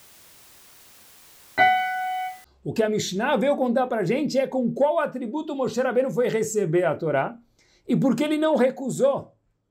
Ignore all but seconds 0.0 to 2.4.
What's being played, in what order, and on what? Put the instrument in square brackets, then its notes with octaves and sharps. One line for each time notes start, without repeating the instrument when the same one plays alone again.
[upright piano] F#5 B6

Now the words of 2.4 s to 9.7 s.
O que a Mishnah veio contar para a gente é com qual atributo Moshe Rabbeinu foi receber a Torá e por que ele não recusou.